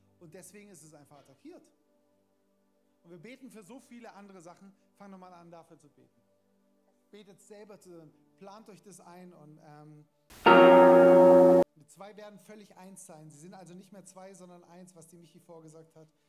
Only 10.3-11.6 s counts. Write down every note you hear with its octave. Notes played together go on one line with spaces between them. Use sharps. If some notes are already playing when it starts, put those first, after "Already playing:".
F2 F#3 A#4